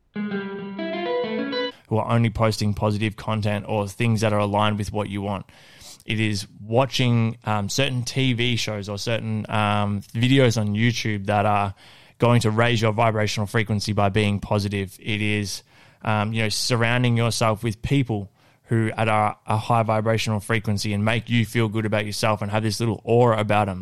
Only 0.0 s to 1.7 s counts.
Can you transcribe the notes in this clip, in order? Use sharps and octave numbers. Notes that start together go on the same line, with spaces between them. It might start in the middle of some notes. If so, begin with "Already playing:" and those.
G#3
G3
G3
E4
F4
B4
A3
C#4
B4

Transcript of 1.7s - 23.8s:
who are only posting positive content or things that are aligned with what you want. It is watching um, certain TV shows or certain um, videos on YouTube that are going to raise your vibrational frequency by being positive. It is, um, you know, surrounding yourself with people who at a, a, high vibrational frequency and make you feel good about yourself and have this little aura about them.